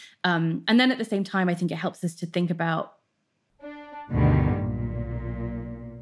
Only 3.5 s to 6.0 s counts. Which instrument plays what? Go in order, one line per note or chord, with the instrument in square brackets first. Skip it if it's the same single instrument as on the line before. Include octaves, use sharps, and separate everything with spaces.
[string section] D4
D2 G2 B2 D3 D#3 G3
B1 A#2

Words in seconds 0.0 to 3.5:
Um, and then at the same time, I think it helps us to think about